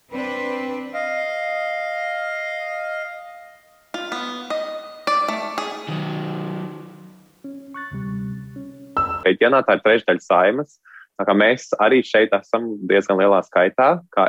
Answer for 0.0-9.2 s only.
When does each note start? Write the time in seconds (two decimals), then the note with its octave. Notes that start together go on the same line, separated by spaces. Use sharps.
0.13 C4 D4 B4
0.94 D#5 F5
3.94 F4
4.12 B3
4.50 D#5
5.07 D5
5.28 A3
5.58 G#4
5.88 D#3 F#3
7.44 C#4
7.74 C#6 F#6 A6
7.92 D2 C3 G3
8.56 C#4
8.97 E6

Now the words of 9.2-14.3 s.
reģionā, tā ir trešdaļa saimas. Mēs arī šeit esam diezgan lielā skaitā, kā